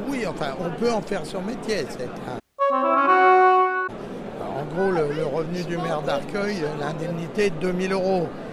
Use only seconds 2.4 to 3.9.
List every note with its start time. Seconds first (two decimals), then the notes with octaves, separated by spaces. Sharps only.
2.60 C#5
2.72 C4
2.84 E4
2.95 C#4
3.07 F#4